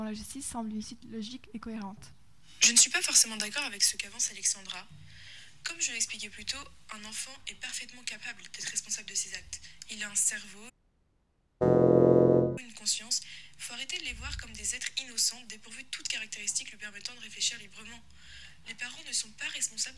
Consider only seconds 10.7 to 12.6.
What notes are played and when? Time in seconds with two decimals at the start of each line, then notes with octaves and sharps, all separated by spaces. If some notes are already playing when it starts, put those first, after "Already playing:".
11.61 F1 B2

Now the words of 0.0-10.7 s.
la justice semble une suite logique et cohérente. Je ne suis pas forcément d'accord avec ce qu'avance Alexandra. Comme je l'expliquais plus tôt, un enfant est parfaitement capable d'être responsable de ses actes. Il a un cerveau,